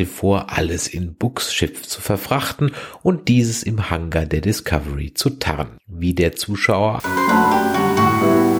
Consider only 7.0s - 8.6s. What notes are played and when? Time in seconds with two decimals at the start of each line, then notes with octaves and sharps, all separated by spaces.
7.04 F#2 B4
7.17 C5
7.27 F#3 A3 D4 F#4 B4
7.51 F#2 G4
7.74 D3 G3 F#4
7.97 A2 F#4
8.21 G3 B3 E4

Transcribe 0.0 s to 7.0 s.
vor, alles in Books Schiff zu verfrachten und dieses im Hangar der Discovery zu tarnen. Wie der Zuschauer